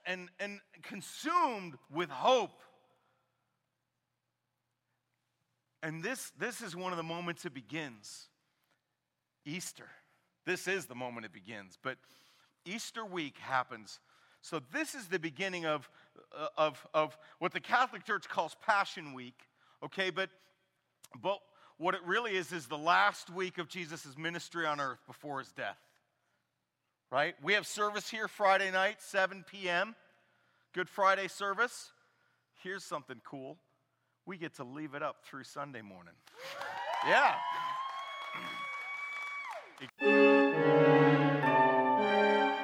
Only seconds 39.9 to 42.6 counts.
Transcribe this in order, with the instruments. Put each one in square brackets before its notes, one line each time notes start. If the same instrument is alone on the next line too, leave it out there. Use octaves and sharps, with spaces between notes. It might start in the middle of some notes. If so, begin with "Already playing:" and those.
[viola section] G#3 G#4 A5 [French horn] C#4
[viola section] D3 C#4 [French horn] D#3
[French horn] C3 [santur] D5 A5
[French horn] G#3 [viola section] C#4 G5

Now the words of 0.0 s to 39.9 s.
and, and consumed with hope. And this, this is one of the moments it begins Easter. This is the moment it begins. But Easter week happens so, this is the beginning of, uh, of, of what the Catholic Church calls Passion Week, okay? But, but what it really is is the last week of Jesus' ministry on earth before his death, right? We have service here Friday night, 7 p.m., Good Friday service. Here's something cool we get to leave it up through Sunday morning. Yeah. It